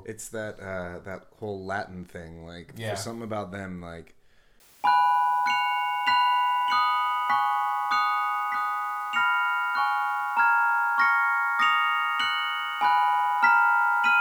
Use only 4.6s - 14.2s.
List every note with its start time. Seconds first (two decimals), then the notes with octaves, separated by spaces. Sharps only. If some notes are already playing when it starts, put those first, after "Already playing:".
4.84 G#5 B5 F#6
5.46 F#6 C#7 F7
6.07 B5 F#6 B6 F7
6.68 D#6 F#6 C#7 F#7
7.30 G#5 C#6 F#6 B6
7.91 D#6 F#6 C#7 F7
8.52 D#6 F#6 B6
9.13 B5 F6 A#6 C#7 F7
9.75 G#5 C#6 F#6
10.37 A#5 F6 G#6
10.98 C#6 F6 A#6 C#7
11.59 D#6 A#6 C#7 F7
12.20 F#6 C#7 F#7
12.81 G#5 B5 F#6
13.43 A#5 F6 B6
14.04 F6 B6 D#7 F#7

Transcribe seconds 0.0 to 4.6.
It's that uh, that whole Latin thing. Like, Yeah. there's something about them. Like,